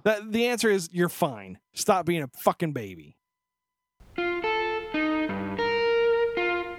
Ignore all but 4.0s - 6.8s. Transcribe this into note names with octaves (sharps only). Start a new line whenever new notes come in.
F4
A4
D#4
G2
A#4
F4